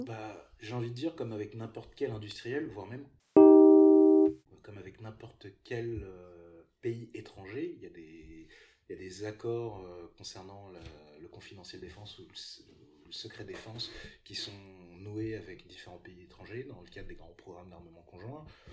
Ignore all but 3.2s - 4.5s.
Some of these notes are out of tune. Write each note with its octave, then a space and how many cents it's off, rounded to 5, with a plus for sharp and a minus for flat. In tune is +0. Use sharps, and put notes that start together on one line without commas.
D#4 +15 G4 +0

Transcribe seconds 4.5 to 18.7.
comme avec n'importe quel euh, pays étranger, il y a des, il y a des accords euh, concernant le confidentiel défense ou le, secret défense qui sont noués avec différents pays étrangers dans le cadre des grands programmes d'armement conjoint,